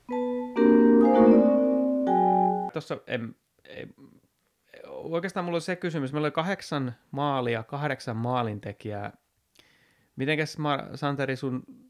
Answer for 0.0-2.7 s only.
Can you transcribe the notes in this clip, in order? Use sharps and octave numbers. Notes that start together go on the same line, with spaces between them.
B3 B4 A5
A#3 C4 D4 F#4 G4 A#4
C5 F5 G#5 D#6
A3 A#3 D#4 F#4 A#4 C#6
C4 D5
F#3 F#4 G#4 G5 G#5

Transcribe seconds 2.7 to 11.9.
tuossa, oikeastaan mulla oli se kysymys, meillä oli kahdeksan maalia, kahdeksan maalintekijää. Mitenkäs Santeri sun